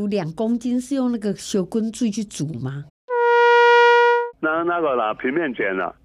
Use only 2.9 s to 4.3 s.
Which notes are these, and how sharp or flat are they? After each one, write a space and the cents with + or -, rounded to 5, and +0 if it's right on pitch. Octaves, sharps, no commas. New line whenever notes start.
A#4 +40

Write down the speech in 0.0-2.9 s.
煮两公斤是用那个小滚水去煮吗？